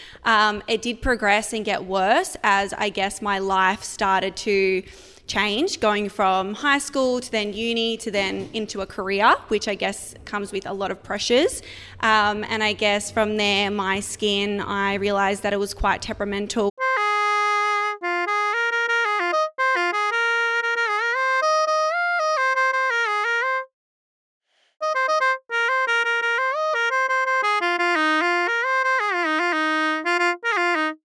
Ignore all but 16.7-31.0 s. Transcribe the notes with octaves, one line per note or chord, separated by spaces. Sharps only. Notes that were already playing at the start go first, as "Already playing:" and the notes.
C5
G#4
F4
G#4
A#4
A#4
A#4
G#4
F4
D#5
C5
F4
G#4
A#4
A#4
A#4
G#4
A#4
C5
D#5
D#5
F5
D#5
C5
C5
C5
A#4
G#4
A#4
C5
D#5
C5
D#5
C5
A#4
C5
A#4
A#4
A#4
C5
D#5
A#4
C5
C5
C5
G#4
F4
F4
D#4
F4
A#4
C5
C5
G#4
F4
D#4
F4
D#4
F4
F4
A#4
G#4
F4
D#4